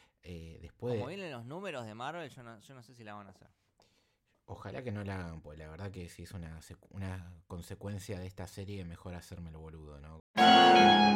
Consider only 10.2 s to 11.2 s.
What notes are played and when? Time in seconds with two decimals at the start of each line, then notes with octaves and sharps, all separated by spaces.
10.38 F2 A#2 A3 C#5 F#5 F#6
10.76 C#2 G#2 G#5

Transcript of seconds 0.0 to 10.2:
eh, después Como de... vienen los números de Marvel, yo no, yo no sé si la van a hacer. Ojalá que no la hagan, pues la verdad que si es una, una consecuencia de esta serie, mejor hacerme el boludo, ¿no?